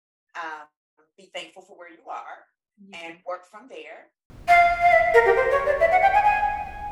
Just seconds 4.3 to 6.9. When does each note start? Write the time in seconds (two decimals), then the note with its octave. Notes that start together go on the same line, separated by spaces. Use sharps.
4.48 F5
4.82 F5
4.92 E5
5.14 A#4
5.26 G4
5.37 C5
5.51 C#5
5.66 D5
5.80 E5
5.92 F#5
6.02 G5
6.14 G#5
6.25 G#5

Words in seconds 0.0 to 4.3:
um, be thankful for where you are and work from there.